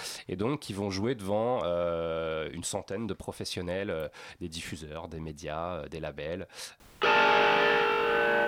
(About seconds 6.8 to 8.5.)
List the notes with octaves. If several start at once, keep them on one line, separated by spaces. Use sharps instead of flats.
G#4 A#4 D5 G#5 A5